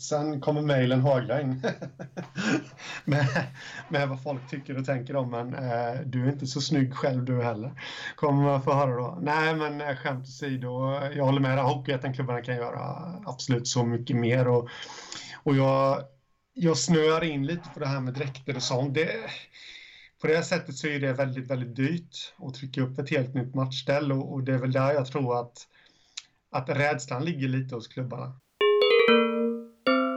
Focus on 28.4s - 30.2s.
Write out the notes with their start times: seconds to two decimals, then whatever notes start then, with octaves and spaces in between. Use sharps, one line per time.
28.61 G#4
28.82 B4
28.90 A#4
28.99 A4
29.08 A#3 A#4
29.87 C4 C5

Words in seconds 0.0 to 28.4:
Sen kommer mejlen hagla in. med, med vad folk tycker och tänker om men eh, du är inte så snygg själv du heller. Kommer man få höra då. Nej, men eh, skämt åsido. Jag håller med. Hockeyettan-klubbarna kan göra absolut så mycket mer. Och, och jag, jag snöar in lite på det här med dräkter och sånt. Det, på det sättet så är det väldigt, väldigt dyrt att trycka upp ett helt nytt matchställ och, och det är väl där jag tror att att rädslan ligger lite hos klubbarna.